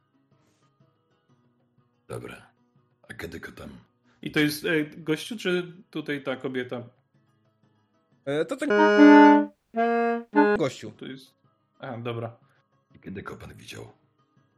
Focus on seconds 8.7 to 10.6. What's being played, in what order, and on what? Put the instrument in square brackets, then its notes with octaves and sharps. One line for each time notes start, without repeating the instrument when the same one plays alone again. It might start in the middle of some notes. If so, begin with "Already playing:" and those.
Already playing: [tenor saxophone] G#3
[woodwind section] D#4
D4
[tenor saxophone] A#3
[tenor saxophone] G#3 [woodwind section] D4